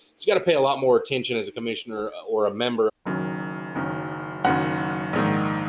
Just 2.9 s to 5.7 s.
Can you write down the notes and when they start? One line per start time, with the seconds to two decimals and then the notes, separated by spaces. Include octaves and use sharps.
3.06 F#1 F#2 D#3
3.75 F#1 F#2 D#3
4.44 F#1 F#2 D#3 F#5
5.13 A#1 G#2 D#3